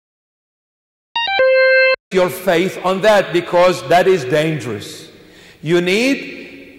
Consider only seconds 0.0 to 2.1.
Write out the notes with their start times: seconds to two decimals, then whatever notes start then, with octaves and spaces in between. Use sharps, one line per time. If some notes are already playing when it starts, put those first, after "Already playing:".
1.16 A#5
1.27 G5
1.39 C5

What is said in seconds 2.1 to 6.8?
your faith on that because that is dangerous. You need